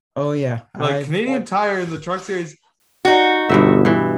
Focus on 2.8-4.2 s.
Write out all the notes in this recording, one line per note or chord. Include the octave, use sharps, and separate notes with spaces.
D#4 F#4
G1 G2 B2 E5
G2 E3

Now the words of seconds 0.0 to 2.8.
Oh yeah, like I've- Canadian Tire in the Truck Series